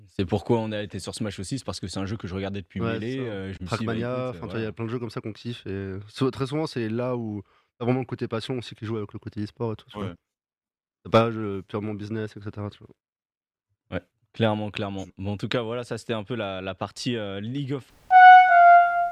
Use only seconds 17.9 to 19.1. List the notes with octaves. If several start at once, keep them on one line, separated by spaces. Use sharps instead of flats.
F#5
F5